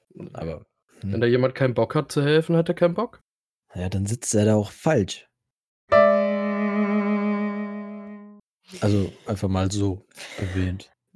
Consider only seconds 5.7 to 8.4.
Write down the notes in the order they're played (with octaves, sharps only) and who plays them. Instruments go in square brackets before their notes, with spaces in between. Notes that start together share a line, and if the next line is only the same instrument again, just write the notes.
[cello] G#3 [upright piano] D5 E5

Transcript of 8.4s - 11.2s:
Also, einfach mal so erwähnt.